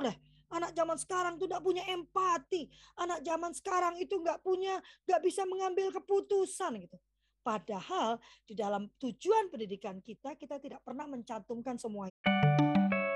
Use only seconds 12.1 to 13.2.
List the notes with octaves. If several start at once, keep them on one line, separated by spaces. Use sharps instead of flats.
G3 D5 F#5
D3
D4
G3
C#5 E5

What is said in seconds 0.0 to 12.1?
deh anak zaman sekarang tuh tidak punya empati anak zaman sekarang itu nggak punya nggak bisa mengambil keputusan gitu Padahal di dalam tujuan pendidikan kita, kita tidak pernah mencantumkan semua